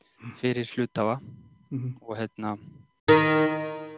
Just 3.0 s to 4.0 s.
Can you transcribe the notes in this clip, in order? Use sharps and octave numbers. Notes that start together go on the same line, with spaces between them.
D#3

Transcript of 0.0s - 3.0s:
fyrir hlutafa Mm og hérna